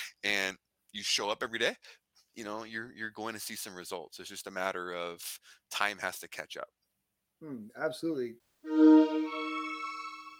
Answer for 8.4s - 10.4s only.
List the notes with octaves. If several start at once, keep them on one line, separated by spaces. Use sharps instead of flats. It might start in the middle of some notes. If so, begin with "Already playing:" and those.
D#4 A#4
C#6 E6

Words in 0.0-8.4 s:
and you show up every day you know you're you're going to see some results. It's just a matter of time has to catch up. Hmm, absolutely.